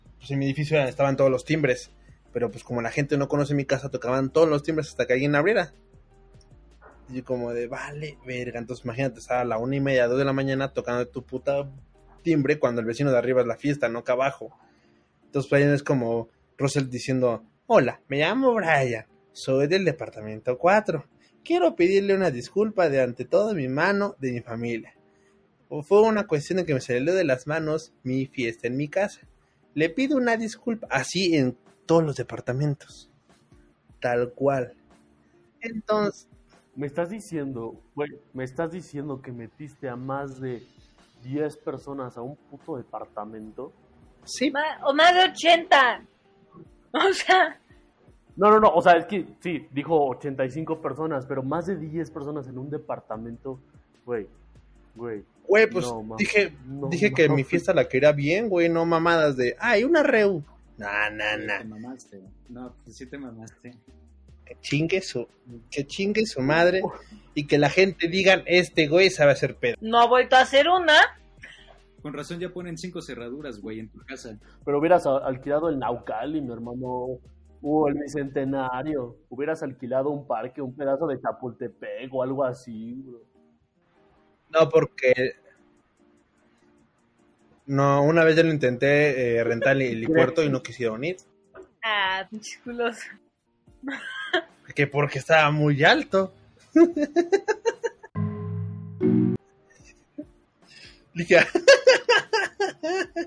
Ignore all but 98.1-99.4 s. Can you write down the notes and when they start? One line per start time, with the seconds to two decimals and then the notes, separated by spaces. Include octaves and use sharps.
98.15 G#2 E3 G#3
99.01 B2 F#3 A#3 D#4 F#4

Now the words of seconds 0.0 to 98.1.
pues en mi edificio estaban todos los timbres, pero pues como la gente no conoce mi casa, tocaban todos los timbres hasta que alguien abriera. Y como de, vale, verga, entonces imagínate, estaba a la una y media, dos de la mañana tocando tu puta timbre cuando el vecino de arriba es la fiesta, no acá abajo. Entonces pues, ahí es como Russell diciendo, hola, me llamo Brian, soy del departamento 4. Quiero pedirle una disculpa de ante todo mi mano de mi familia. O fue una cuestión de que me salió de las manos mi fiesta en mi casa. Le pido una disculpa, así en todos los departamentos. Tal cual. Entonces, Me estás diciendo, güey, me estás diciendo que metiste a más de 10 personas a un puto departamento. sí, o más de 80. O sea, No, no, no, o sea, es que sí, dijo 85 personas, pero más de 10 personas en un departamento, güey, güey. güey, pues No, dije, No, dije que mi fiesta la quería bien, güey, no mamadas de, ay, una reu. Nah, nah, Te nah. mamaste. No, pues sí te mamaste. Que chingue su, que chingue su madre y que la gente digan, este güey sabe hacer pedo. no ha vuelto a hacer una. Con razón ya ponen cinco cerraduras, güey, en tu casa. Pero hubieras alquilado el Naucali, mi hermano, o el Bicentenario, hubieras alquilado un parque, un pedazo de Chapultepec o algo así, bro. No, porque. No, una vez ya lo intenté eh, rentar el helipuerto y no quisieron ir. Ah, pinches culos. Que porque estaba muy alto.